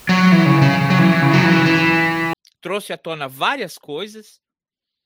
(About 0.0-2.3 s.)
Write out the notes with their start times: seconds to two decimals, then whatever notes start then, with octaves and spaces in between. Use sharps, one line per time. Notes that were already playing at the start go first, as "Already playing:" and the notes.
0.09 F#3
0.32 E3
0.46 C#3
0.62 C#3
0.90 F#3
0.99 E3
1.22 C#3
1.33 F#3
1.44 E3
1.66 E3